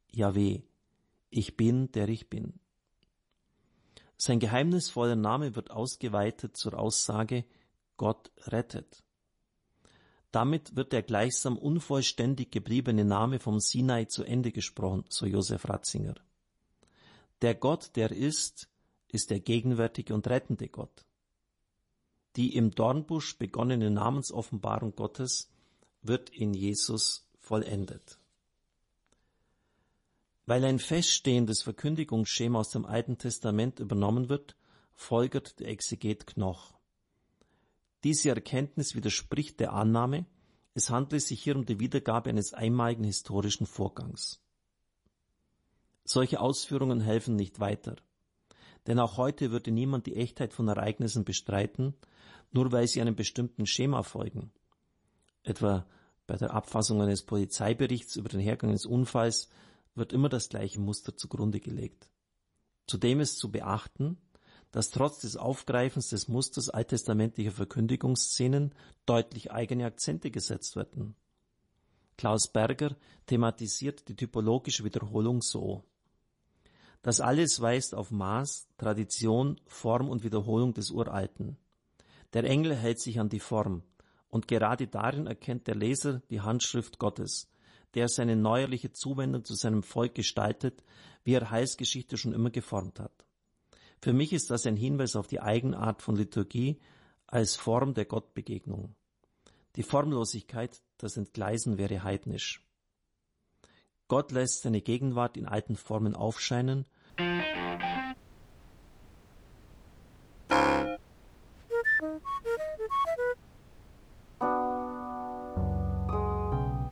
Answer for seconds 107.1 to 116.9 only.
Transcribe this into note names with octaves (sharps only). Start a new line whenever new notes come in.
F3
D#4
F2
F3 G5
C4
C#2 D#4 C5 F5
A#4
A6
D#4
C#6
A#4
D#5
A4
C#6
E5
B4
B3 D4 F#4
C#2 F#2
G#3 D#6
B1 C#3 G5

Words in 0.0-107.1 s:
Yahweh, ich bin, der ich bin. Sein geheimnisvoller Name wird ausgeweitet zur Aussage Gott rettet. Damit wird der gleichsam unvollständig gebliebene Name vom Sinai zu Ende gesprochen, so Josef Ratzinger. Der Gott, der ist, ist der gegenwärtige und rettende Gott. Die im Dornbusch begonnene Namensoffenbarung Gottes wird in Jesus vollendet. Weil ein feststehendes Verkündigungsschema aus dem Alten Testament übernommen wird, folgert der Exeget Knoch. Diese Erkenntnis widerspricht der Annahme, es handle sich hier um die Wiedergabe eines einmaligen historischen Vorgangs. Solche Ausführungen helfen nicht weiter. Denn auch heute würde niemand die Echtheit von Ereignissen bestreiten, nur weil sie einem bestimmten Schema folgen. Etwa bei der Abfassung eines Polizeiberichts über den Hergang des Unfalls wird immer das gleiche Muster zugrunde gelegt. Zudem ist zu beachten, dass trotz des Aufgreifens des Musters alttestamentlicher Verkündigungsszenen deutlich eigene Akzente gesetzt werden. Klaus Berger thematisiert die typologische Wiederholung so. Das alles weist auf Maß, Tradition, Form und Wiederholung des Uralten. Der Engel hält sich an die Form, und gerade darin erkennt der Leser die Handschrift Gottes, der seine neuerliche Zuwendung zu seinem Volk gestaltet, wie er Heilsgeschichte schon immer geformt hat. Für mich ist das ein Hinweis auf die Eigenart von Liturgie als Form der Gottbegegnung. Die Formlosigkeit, das Entgleisen wäre heidnisch. Gott lässt seine Gegenwart in alten Formen aufscheinen,